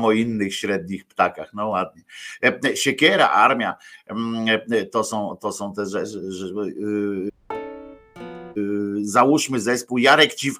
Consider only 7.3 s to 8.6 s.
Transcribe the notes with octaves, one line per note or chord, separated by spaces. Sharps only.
C#4 D#4 A4
F3 F#3 B3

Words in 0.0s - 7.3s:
o innych średnich ptakach, no ładnie. Siekiera, armia, to są, to są te, że, że, że,